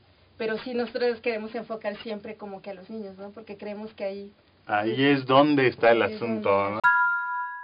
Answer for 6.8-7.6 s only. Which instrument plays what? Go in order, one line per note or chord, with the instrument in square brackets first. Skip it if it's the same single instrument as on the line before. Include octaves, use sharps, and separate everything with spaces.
[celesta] B5 F6 G#6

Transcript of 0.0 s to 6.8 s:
Pero sí nosotros queremos enfocar siempre como que a los niños, ¿no? Porque creemos que ahí Ahí es donde está el asunto, el ¿no?